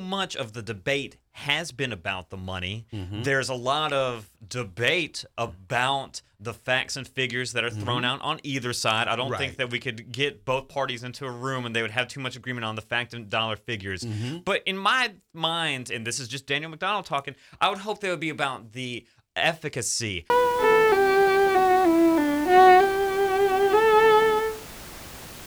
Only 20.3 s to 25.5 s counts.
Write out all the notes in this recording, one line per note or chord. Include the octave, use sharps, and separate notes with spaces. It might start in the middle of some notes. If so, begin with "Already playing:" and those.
Already playing: B4
A4
G4
F#4
E4
D4
F#4
G4
A4